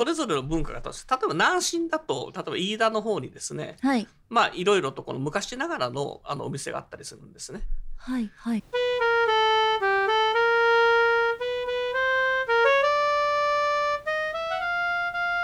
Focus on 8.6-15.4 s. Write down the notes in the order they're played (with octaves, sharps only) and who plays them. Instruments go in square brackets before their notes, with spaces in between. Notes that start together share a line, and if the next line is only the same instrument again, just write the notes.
[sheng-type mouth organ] B4
A#4
A4
G4
A4
A#4
B4
B4
C5
A#4
C#5
D5
D#5
E5
F#5
F5
F5